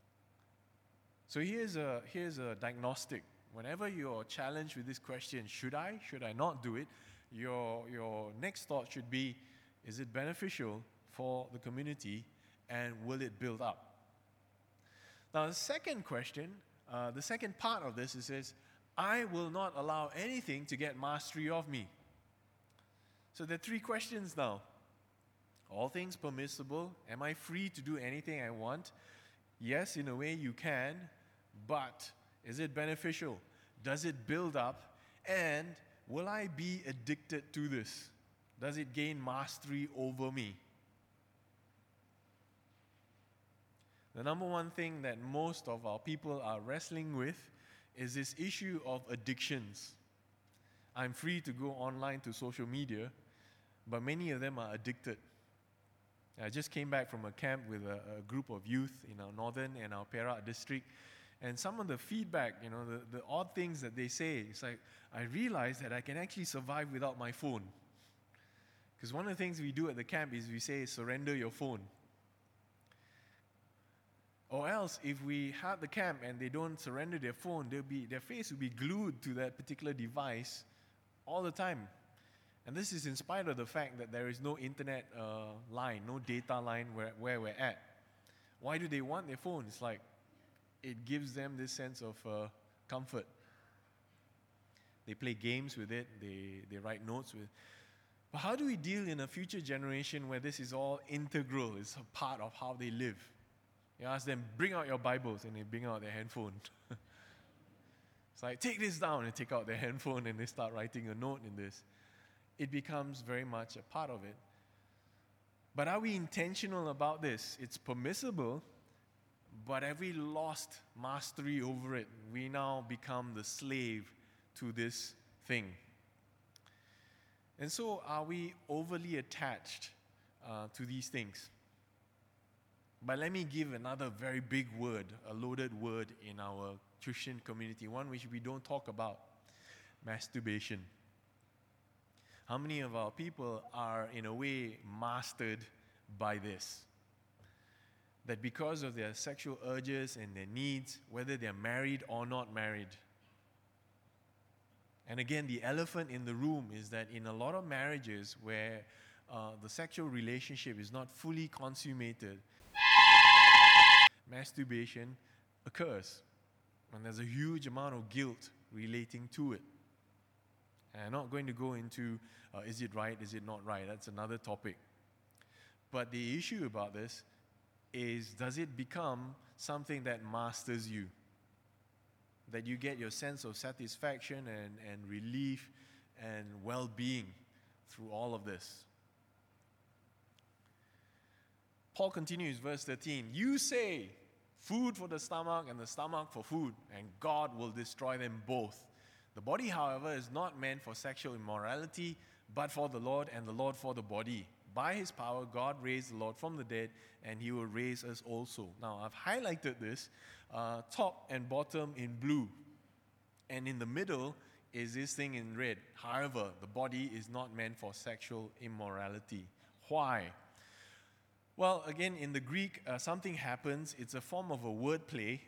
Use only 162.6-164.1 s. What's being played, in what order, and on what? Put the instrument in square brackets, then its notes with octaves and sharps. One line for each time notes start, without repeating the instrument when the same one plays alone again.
[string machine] G#5 A5 B5 C6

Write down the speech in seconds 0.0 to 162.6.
So here's a, here's a diagnostic. Whenever you're challenged with this question, should I, should I not do it? Your, your next thought should be, is it beneficial for the community and will it build up? Now, the second question, uh, the second part of this is, is I will not allow anything to get mastery of me. So there are three questions now. All things permissible. Am I free to do anything I want? Yes, in a way you can, but is it beneficial? Does it build up? And will I be addicted to this? Does it gain mastery over me? The number one thing that most of our people are wrestling with is this issue of addictions. I'm free to go online to social media, but many of them are addicted. I just came back from a camp with a, a group of youth in our northern and our Perak district, and some of the feedback, you know, the, the odd things that they say, it's like, I realized that I can actually survive without my phone. Because one of the things we do at the camp is we say, surrender your phone. Or else, if we have the camp and they don't surrender their phone, they'll be, their face will be glued to that particular device all the time. And this is in spite of the fact that there is no internet uh, line, no data line where, where we're at. Why do they want their phone? It's like it gives them this sense of uh, comfort. They play games with it, they, they write notes with it. But how do we deal in a future generation where this is all integral, it's a part of how they live? You ask them, bring out your Bibles, and they bring out their handphone. it's like, take this down, and take out their handphone, and they start writing a note in this. It becomes very much a part of it. But are we intentional about this? It's permissible, but have we lost mastery over it? We now become the slave to this thing. And so, are we overly attached uh, to these things? But let me give another very big word, a loaded word in our Christian community, one which we don't talk about masturbation. How many of our people are, in a way, mastered by this? That because of their sexual urges and their needs, whether they're married or not married, and again, the elephant in the room is that in a lot of marriages where uh, the sexual relationship is not fully consummated,